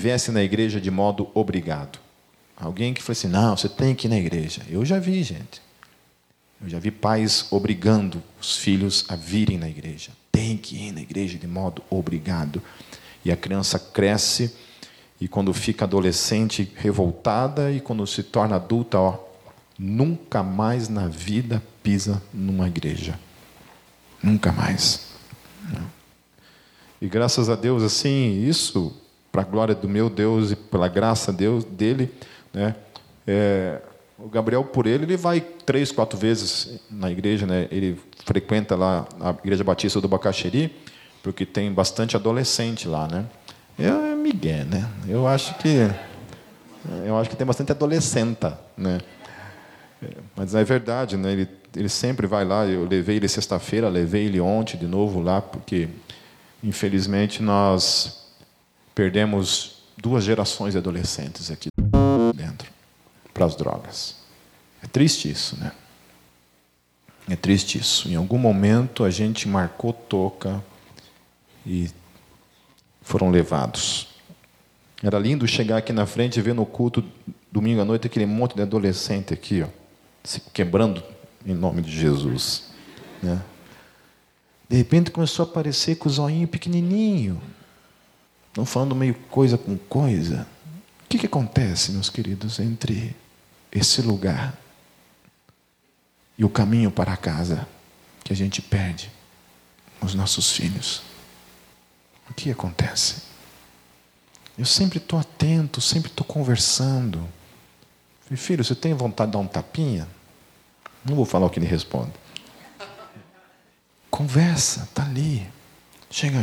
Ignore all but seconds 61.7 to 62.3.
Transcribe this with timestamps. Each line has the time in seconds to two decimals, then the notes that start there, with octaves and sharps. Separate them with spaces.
61.78 G#2
61.93 G#2 C#3
62.17 A#2